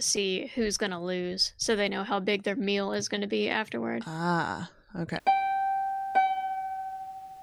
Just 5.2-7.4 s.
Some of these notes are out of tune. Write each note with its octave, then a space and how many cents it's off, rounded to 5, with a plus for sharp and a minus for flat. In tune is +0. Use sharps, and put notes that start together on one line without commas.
G5 -10
G5 -40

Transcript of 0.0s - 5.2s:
see who's going to lose, so they know how big their meal is going to be afterward. ah, okay.